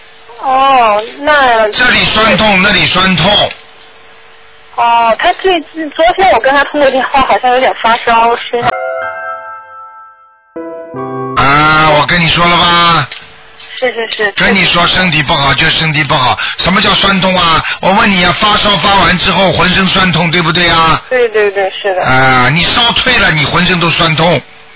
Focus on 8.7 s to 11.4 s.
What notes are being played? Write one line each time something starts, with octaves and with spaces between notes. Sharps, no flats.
C5 E5 F#5 E6 F6 C7
A5 E6 G6
E4 B4
C3 G4 C#6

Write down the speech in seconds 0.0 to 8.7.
哦，那。这里酸痛，那里酸痛。哦，他最近昨天我跟他通过电话，好像有点发烧，身上。